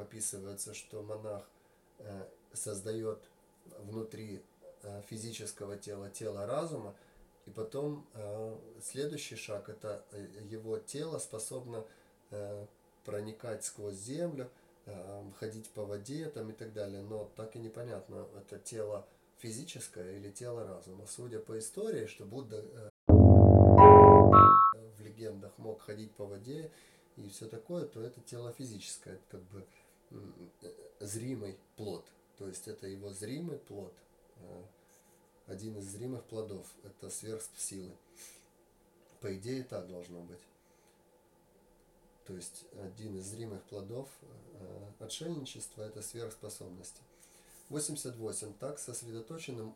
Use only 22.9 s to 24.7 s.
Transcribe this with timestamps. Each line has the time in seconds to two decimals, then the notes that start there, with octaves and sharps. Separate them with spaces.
23.09 G1 F2 G#2
23.78 G#4 G5 B5
24.32 C#6 E6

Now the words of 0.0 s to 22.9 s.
описывается, что монах э, создает внутри э, физического тела тело разума, и потом следующий шаг это его тело способно проникать сквозь землю, ходить по воде там и так далее, но так и непонятно, это тело физическое или тело разума. Судя по истории, что Будда